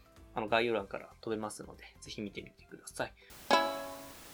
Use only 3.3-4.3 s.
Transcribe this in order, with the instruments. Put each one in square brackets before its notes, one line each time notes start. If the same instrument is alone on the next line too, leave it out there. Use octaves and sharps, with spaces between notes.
[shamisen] C#4 E4